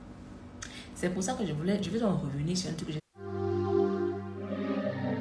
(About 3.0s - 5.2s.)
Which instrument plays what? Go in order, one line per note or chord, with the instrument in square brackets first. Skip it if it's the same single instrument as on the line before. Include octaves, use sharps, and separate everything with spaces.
[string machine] G2 F4 G4
G3 G#3 C4 C#4 D5 D#5
G#2 C3 B3 A4 A#5